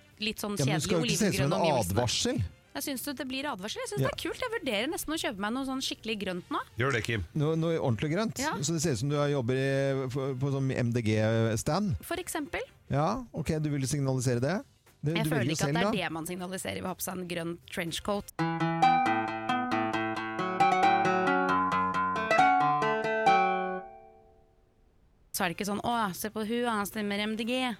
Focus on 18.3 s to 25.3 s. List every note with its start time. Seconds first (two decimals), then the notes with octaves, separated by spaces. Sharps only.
18.39 E3
18.60 E3
18.82 B3 G5
19.06 A2
19.28 A2
19.49 B3
19.71 A2
19.93 A2
20.16 A2
20.39 F#3
20.60 F#3 G5
20.72 F#5
20.83 A2 G5
21.05 F#3
21.27 C#4
21.49 F#2
21.72 F#2
21.94 F#2
22.16 A3
22.31 E5
22.38 C#4 F#5
22.60 D3
22.82 A3
23.04 A3
23.26 F#3 G5